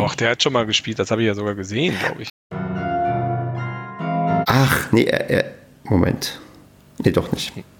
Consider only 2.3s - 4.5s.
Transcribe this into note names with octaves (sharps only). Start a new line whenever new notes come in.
D#1 F#2 F#5
C#4 F5 F6 F#6
G1 B2 D5 F#5
G#5 C6 F6 A#6
E3 G#3 C4 F5 C#6
A1 F#2 A4 F5 A#5 F6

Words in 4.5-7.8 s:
Ach, nee, er, er, Moment. Nee, doch nicht.